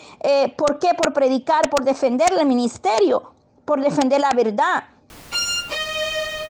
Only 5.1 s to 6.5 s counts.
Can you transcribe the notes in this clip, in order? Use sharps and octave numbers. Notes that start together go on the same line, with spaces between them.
F6
D#5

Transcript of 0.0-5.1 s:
Eh, ¿Por qué? Por predicar, por defender el ministerio, por defender la verdad.